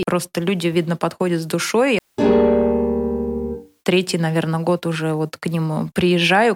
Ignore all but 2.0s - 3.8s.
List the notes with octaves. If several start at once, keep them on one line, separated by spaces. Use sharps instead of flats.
D2 G3 A#3 D4 G#4